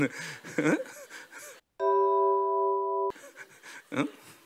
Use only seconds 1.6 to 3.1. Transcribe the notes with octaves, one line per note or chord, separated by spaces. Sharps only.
G4 C#5 E5 B5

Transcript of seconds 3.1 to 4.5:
응?